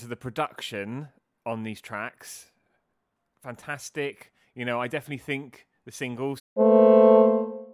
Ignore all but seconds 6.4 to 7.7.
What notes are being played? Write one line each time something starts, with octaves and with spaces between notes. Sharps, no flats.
A3 A#3 B4 C5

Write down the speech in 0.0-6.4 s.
to the production on these tracks, fantastic. You know, I definitely think the singles